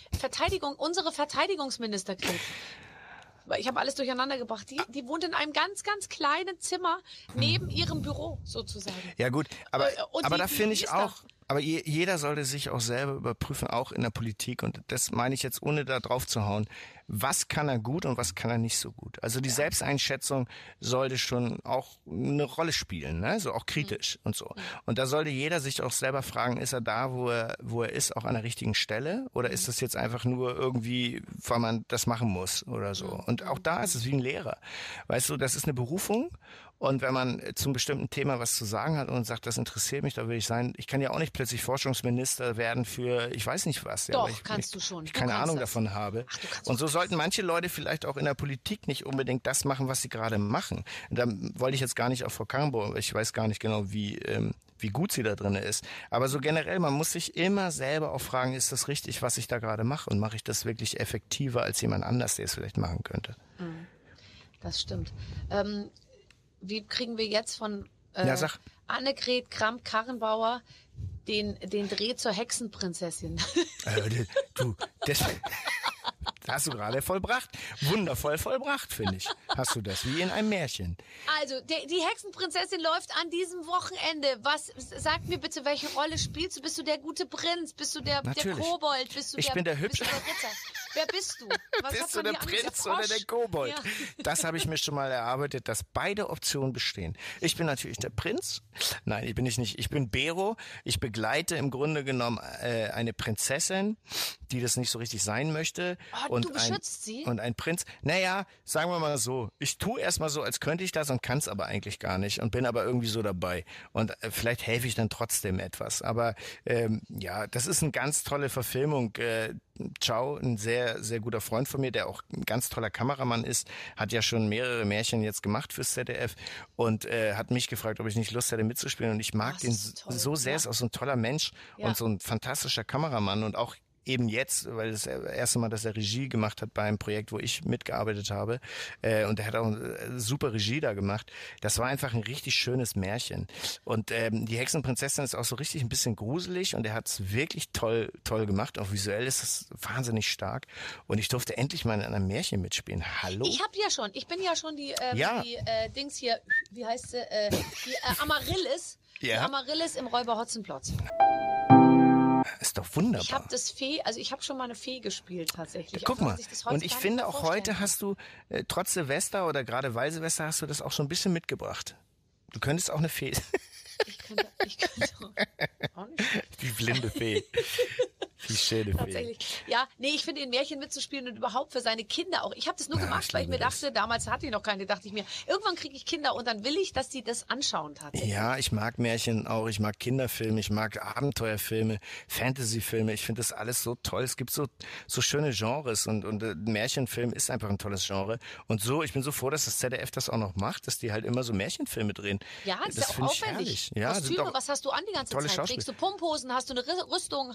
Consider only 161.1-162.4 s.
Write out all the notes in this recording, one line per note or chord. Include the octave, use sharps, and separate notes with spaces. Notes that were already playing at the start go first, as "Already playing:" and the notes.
Already playing: E5
G5
C3 E3 G5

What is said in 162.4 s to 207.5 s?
Ist doch wunderbar. Ich habe das Fee, also ich habe schon mal eine Fee gespielt tatsächlich. Guck mal, und ich finde auch heute hast du, äh, trotz Silvester oder gerade weil Silvester hast du das auch schon ein bisschen mitgebracht. Du könntest auch eine Fee. Ich könnte, ich könnte auch nicht. Die blinde Fee. Die schöne Tatsächlich. Ja, nee, ich finde, in Märchen mitzuspielen und überhaupt für seine Kinder auch. Ich habe das nur ja, gemacht, weil ich mir das. dachte, damals hatte ich noch keine, dachte ich mir, irgendwann kriege ich Kinder und dann will ich, dass sie das anschauen tatsächlich. Ja, ich mag Märchen auch, ich mag Kinderfilme, ich mag Abenteuerfilme, Fantasyfilme. Ich finde das alles so toll. Es gibt so so schöne Genres und und äh, Märchenfilm ist einfach ein tolles Genre. Und so, ich bin so froh, dass das ZDF das auch noch macht, dass die halt immer so Märchenfilme drehen. Ja, das, das ist ja auch aufwendig. Ja, Kostüme, was hast du an die ganze Zeit? Trägst du Pumphosen? Hast du eine Rüstung?